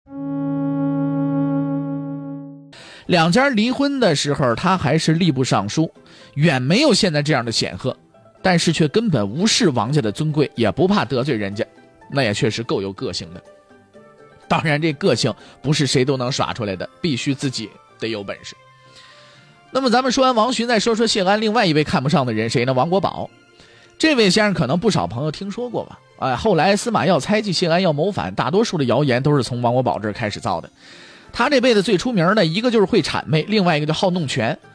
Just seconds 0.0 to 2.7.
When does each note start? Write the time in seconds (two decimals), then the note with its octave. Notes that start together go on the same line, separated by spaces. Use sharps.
0.10 D#3 C#4